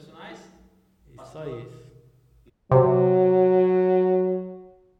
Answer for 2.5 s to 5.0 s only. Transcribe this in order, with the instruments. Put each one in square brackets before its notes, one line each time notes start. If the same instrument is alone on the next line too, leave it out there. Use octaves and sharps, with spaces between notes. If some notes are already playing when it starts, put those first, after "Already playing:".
[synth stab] C3 [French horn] F#3